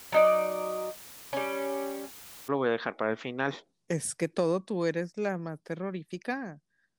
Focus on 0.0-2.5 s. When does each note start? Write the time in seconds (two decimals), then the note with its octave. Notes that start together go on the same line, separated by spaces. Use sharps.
0.12 F#3 D#4 D5
1.33 G3 C#4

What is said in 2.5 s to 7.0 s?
lo voy a dejar para el final. Es que todo tú eres la más terrorífica.